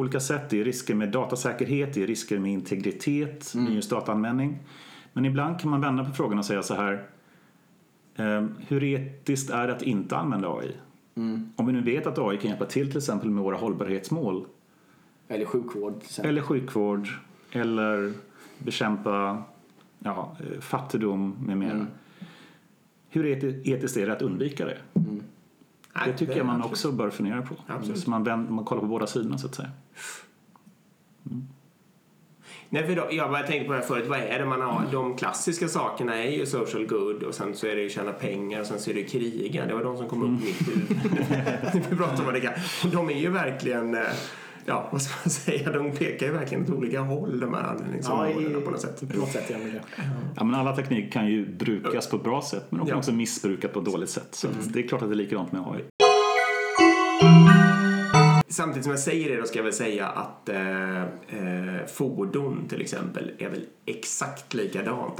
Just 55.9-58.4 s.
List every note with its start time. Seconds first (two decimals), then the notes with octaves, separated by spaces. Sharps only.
56.00 G#4 B4 F5 F#5 C6 D#6
56.36 F#6 B6 C#7
56.75 E4 F#4 F#5 C6 C#6
57.19 E3 G4 F5 F7
57.47 G3 D6 F#6 A#6
58.13 D#3 A4 F#5 B5 E6 C#7